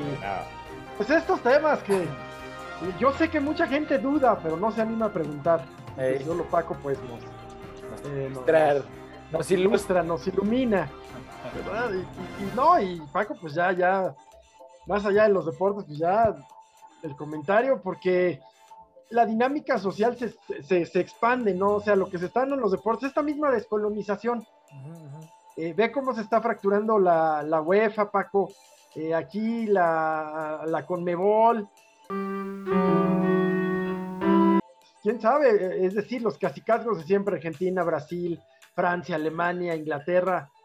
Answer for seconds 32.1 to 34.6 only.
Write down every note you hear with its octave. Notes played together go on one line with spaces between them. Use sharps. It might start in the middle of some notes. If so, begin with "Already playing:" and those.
Already playing: G3 G4
F#4
F#3 G4
E3
F#3
F#4
G3 E4